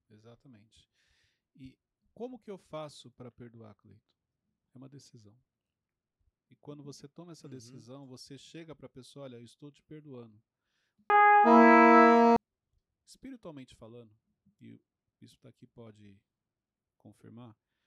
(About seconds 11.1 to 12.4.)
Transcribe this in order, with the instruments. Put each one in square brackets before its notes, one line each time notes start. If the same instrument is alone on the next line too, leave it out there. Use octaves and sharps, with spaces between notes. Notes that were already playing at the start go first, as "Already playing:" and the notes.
Already playing: [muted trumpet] G#4
[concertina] A#3 [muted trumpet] E4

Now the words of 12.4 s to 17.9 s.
Espiritualmente falando, e isso daqui pode confirmar,